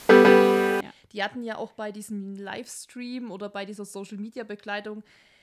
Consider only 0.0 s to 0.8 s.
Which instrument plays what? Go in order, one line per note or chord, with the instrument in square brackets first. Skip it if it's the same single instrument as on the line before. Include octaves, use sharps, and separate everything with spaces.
[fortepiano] G3 B3 [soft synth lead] A4
[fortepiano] G3 B3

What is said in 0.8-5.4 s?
Ja. Die hatten ja auch bei diesem Livestream oder bei dieser Social Media Begleitung